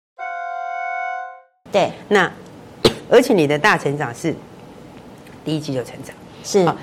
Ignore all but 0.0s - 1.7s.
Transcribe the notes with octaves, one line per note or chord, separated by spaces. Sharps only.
C5 F5 F#5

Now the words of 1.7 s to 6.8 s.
对。那而且你的大成长是第一季就成长，是。